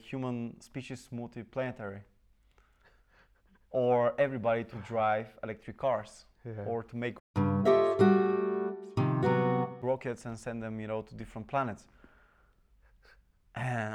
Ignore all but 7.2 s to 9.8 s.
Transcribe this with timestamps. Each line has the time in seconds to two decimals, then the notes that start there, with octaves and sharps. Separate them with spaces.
7.36 G2 C#3
7.65 F4 G4 A4 C#5 D#5 E5
7.99 G3 A3 F#4
8.97 C3 D#3 F3
9.23 C3 F#3 B3 F#4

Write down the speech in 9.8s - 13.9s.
rockets and send them, you know, to different planets. And